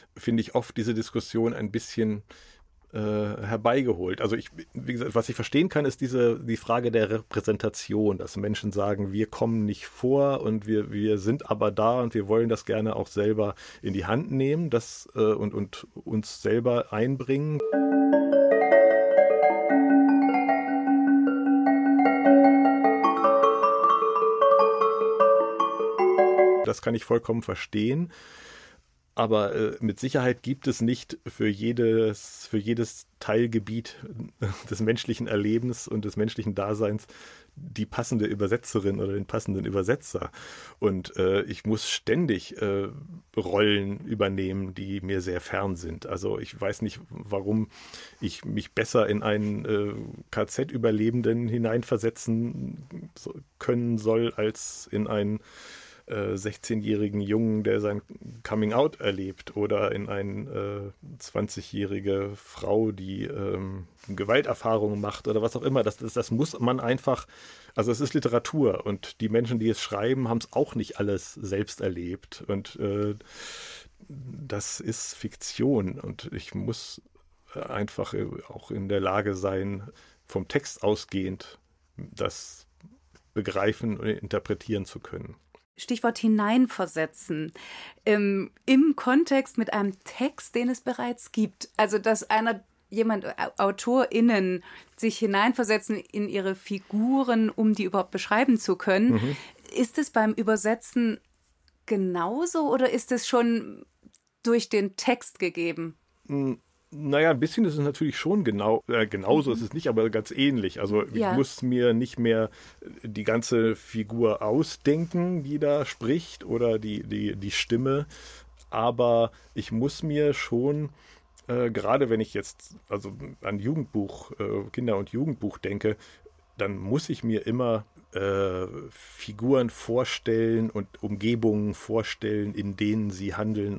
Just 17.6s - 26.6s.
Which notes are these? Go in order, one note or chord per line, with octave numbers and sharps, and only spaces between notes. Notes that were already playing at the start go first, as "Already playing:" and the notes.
Already playing: A4
C#4 D5
C#4
E4 D5
C#5
A4 E5
F#5
E4 C#5 E5
C#5 E5
C#5
D5 F#5
A4
D5 F#5
E4
C#4 E5 G5
C#4
C#4 A5
G5
B4
F#5 A5
B4 E5 G5
C#4
C#4
C#4
B4
C#4
C#4 E5 G5
C#4
F#5
B4 E5 G5
C#4 C#5 E5
C#4 E5 G5
B4 E5 G5
A4 E5 G5
E4 A5 C#6
E6
C#5 B5 D6
A4 C#6 E6
C#5 B5 D6
E4 D6
C#6 E6
A4
B5 D6
A4
C#5 C#6
D6
A4 A5 C#6
A4 C#6 E6
A4
C#5 B5 D6
E4
E4 A5 C#6
A4
F#4 G5 B5
F#4 D5 F#5
F#4 D5 F#5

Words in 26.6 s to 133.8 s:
Das kann ich vollkommen verstehen. Aber äh, mit Sicherheit gibt es nicht für jedes, für jedes Teilgebiet des menschlichen Erlebens und des menschlichen Daseins die passende Übersetzerin oder den passenden Übersetzer. Und äh, ich muss ständig äh, Rollen übernehmen, die mir sehr fern sind. Also ich weiß nicht, warum ich mich besser in einen äh, KZ-Überlebenden hineinversetzen können soll, als in einen 16-jährigen äh, Jungen, der sein Coming Out erlebt oder in eine äh, 20-jährige Frau, die ähm, Gewalterfahrungen macht oder was auch immer. Das, das, das muss man einfach, also es ist Literatur und die Menschen, die es schreiben, haben es auch nicht alles selbst erlebt und äh, das ist Fiktion und ich muss einfach auch in der Lage sein, vom Text ausgehend das begreifen und interpretieren zu können. Stichwort hineinversetzen, ähm, im Kontext mit einem Text, den es bereits gibt. Also, dass einer jemand, äh, AutorInnen, sich hineinversetzen in ihre Figuren, um die überhaupt beschreiben zu können. Mhm. Ist es beim Übersetzen genauso oder ist es schon durch den Text gegeben? Hm, naja, ein bisschen ist es natürlich schon genau, äh, genauso mhm. ist es nicht, aber ganz ähnlich. Also ich ja. muss mir nicht mehr die ganze Figur ausdenken, die da spricht oder die, die, die Stimme, aber ich muss mir schon, äh, gerade wenn ich jetzt also an Jugendbuch, äh, Kinder- und Jugendbuch denke, dann muss ich mir immer äh, Figuren vorstellen und Umgebungen vorstellen, in denen sie handeln